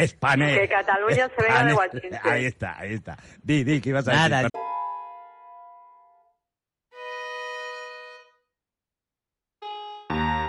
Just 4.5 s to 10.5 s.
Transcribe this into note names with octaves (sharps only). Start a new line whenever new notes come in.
F5 G#5 A5 B5
B4 D#5
G#4
D#2 A#5